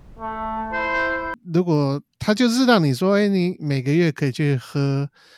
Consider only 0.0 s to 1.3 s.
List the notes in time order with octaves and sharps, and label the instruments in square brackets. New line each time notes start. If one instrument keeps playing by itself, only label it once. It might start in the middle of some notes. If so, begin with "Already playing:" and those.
[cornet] A3
[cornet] E4 [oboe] C5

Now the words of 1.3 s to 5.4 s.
如果他就是让你说，哎，你每个月可以去喝